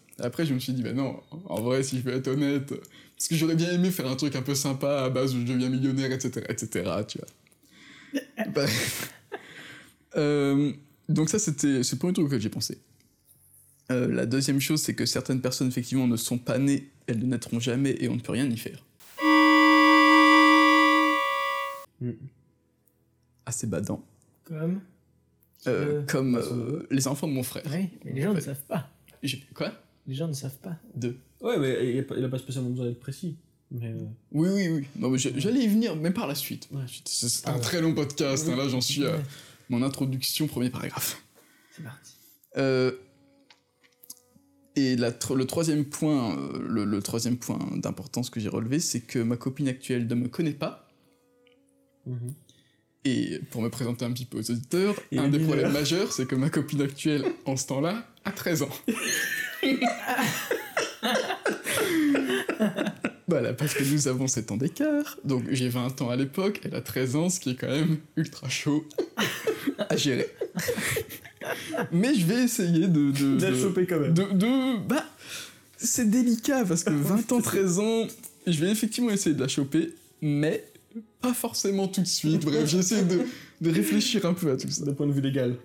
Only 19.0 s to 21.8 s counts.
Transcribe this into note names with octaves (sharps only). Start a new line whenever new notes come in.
D#4 C#5 B5 D6